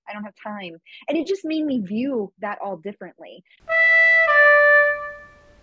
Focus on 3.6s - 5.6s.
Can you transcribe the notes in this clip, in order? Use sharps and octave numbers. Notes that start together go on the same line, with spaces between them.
E5
D5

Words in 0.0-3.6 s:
I don't have time. And it just made me view that all differently.